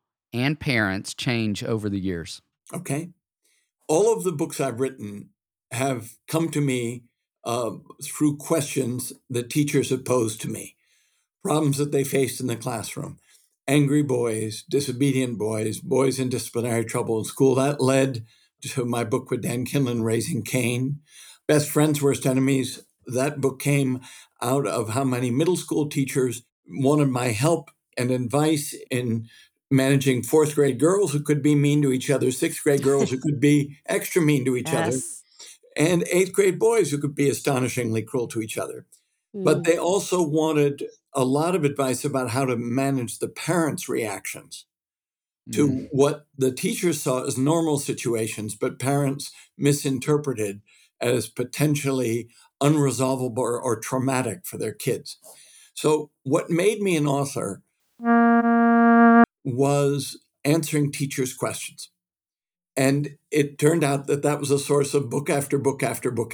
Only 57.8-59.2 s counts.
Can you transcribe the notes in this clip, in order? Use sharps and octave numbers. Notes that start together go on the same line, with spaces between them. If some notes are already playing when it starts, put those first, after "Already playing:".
A#3
A#3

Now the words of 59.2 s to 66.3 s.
was answering teachers' questions. And it turned out that that was a source of book after book after book